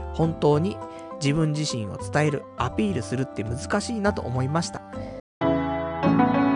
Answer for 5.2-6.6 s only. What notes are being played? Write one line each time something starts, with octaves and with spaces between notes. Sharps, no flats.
E2 C#3 E3 E4
B1 A2 E3 C#4
B3
C#4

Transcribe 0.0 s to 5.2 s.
本当に自分自身を伝える、アピールするって難しいなと思いました。